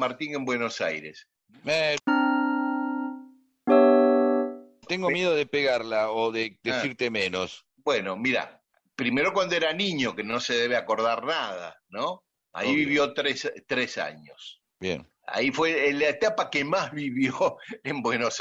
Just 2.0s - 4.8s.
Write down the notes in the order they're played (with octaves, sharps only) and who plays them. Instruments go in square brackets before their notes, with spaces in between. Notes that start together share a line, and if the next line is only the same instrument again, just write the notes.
[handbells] C4 D4 A#5 F6
B3 D4 G4 C#5 E5 E6